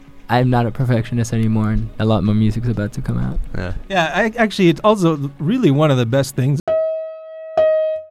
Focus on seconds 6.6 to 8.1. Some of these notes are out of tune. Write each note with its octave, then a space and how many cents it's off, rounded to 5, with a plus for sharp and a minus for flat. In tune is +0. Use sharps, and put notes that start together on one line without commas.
D#5 +45
D#5 +15